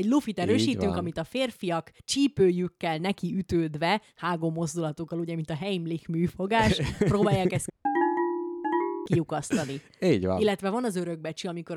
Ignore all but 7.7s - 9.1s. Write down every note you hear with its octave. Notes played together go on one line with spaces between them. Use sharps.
D4
F4
D#4
F4
D#4
F4
G4